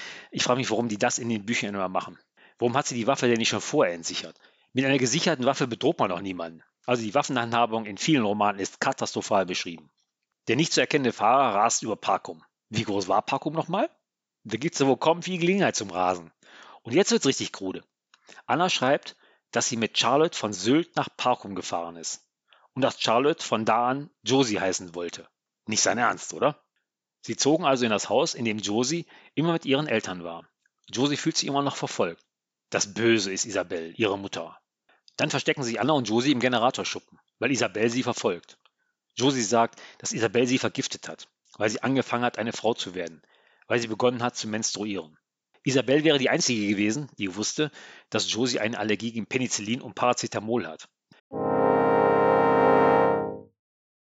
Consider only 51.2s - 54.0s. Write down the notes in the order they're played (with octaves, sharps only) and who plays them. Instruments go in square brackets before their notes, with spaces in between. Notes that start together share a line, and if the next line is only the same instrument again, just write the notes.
[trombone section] F2 G#2 C#3 C4 A#4